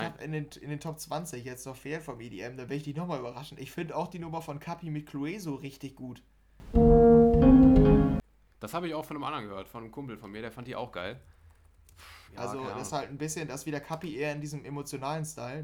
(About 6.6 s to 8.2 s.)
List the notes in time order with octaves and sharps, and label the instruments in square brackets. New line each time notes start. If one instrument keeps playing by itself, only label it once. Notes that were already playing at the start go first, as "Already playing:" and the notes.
[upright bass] D#3 [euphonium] A#3
[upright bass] D#3
[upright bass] C#3 [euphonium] C4
[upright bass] D#3
[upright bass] D#3 [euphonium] G#3
[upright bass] C#3